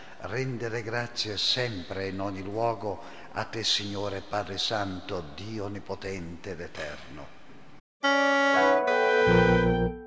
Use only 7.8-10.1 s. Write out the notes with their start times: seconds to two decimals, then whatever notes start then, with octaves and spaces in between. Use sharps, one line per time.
8.04 C#4 D5
8.54 D#4 B4 C#5 E5 F#5
8.88 B3 A4 B4 G5
9.27 A#1 F3 A#4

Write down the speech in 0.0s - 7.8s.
rendere grazie sempre in ogni luogo a te, Signore Padre Santo, Dio Onnipotente ed Eterno.